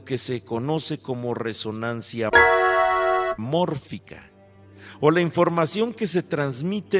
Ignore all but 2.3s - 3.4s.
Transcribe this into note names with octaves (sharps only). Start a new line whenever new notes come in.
F#4 A#4 E5 G#6 B6